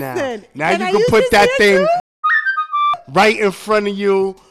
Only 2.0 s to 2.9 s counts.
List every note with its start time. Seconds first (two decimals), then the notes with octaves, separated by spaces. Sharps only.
2.24 D#6
2.30 A#6
2.34 A6
2.45 G6
2.57 D#6
2.73 D6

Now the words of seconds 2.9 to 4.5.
too? right in front of you.